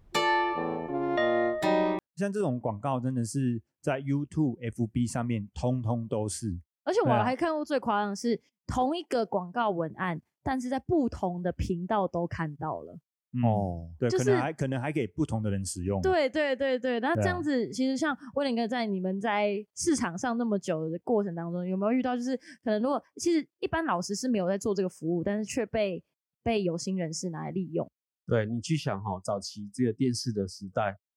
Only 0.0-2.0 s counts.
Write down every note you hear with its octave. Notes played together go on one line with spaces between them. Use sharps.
F4 A4 D5
E2 A2
C#3 F4
A#2 D#5
F#3 G3 D#4